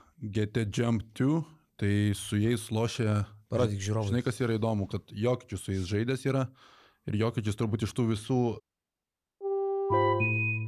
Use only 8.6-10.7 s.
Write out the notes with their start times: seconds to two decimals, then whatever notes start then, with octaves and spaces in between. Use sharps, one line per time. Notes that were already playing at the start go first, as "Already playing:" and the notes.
9.43 G4
9.90 G#2 F4 C5 B5
10.20 A2 D#7